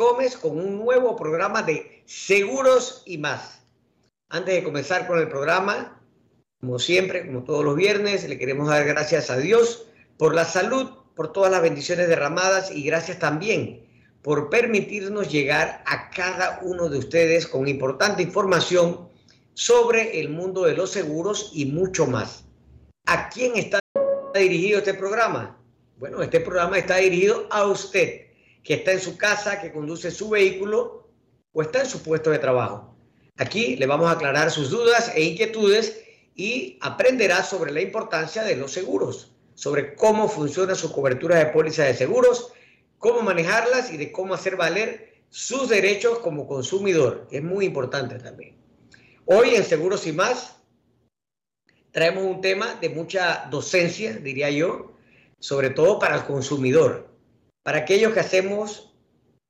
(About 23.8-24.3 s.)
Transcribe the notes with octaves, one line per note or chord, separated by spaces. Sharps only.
C#5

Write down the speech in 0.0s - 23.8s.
Gómez con un nuevo programa de Seguros y más. Antes de comenzar con el programa, como siempre, como todos los viernes, le queremos dar gracias a Dios por la salud, por todas las bendiciones derramadas y gracias también por permitirnos llegar a cada uno de ustedes con importante información sobre el mundo de los seguros y mucho más. ¿A quién está